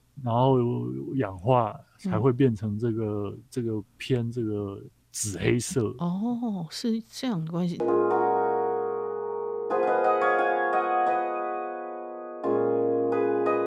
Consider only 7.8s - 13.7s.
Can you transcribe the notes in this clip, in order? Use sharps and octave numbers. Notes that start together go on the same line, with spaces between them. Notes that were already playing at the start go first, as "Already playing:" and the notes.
Already playing: A#2 G#3 C#4 B4 D#5
F4 G#4
F#4 A#4
F3 B3 F4 G#4 B4
B4 D#5 F5
D#5 F#5
C#5 F5
F5 G#5
D#5 F#5
B4 D#5
A#2 G#3 C#4 F4
G#4 B4
B4 D#5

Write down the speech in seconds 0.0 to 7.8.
然后氧化才会变成这个、嗯、这个偏这个。紫黑色哦，是这样的关系。